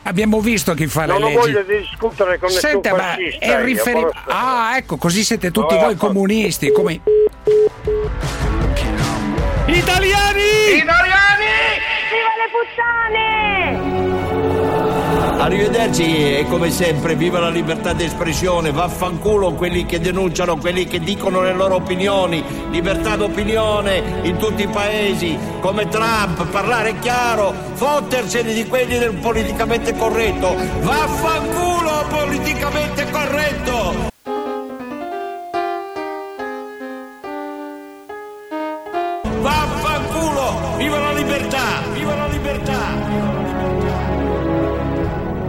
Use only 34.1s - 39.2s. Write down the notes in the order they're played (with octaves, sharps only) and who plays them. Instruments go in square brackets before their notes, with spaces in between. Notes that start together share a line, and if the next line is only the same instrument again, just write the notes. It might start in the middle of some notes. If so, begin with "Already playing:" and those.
[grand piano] C4 [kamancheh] G#4
[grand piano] D4
C4
C4
B3
D4
F4
[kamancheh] G4
[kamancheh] F4 [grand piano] G4
[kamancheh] D#4 [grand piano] G4
[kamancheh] C4 [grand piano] G#4
[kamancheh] C4
[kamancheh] D4 [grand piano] G4
[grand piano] G#4
[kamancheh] D#4
[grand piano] G#4
[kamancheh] F4 [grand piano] G4